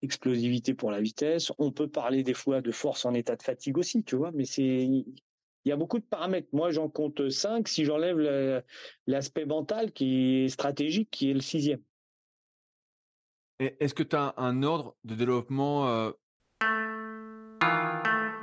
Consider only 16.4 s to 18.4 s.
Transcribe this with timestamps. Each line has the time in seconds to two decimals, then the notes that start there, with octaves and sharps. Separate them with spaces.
16.61 A3
17.61 D#3 E3 F4
18.05 A3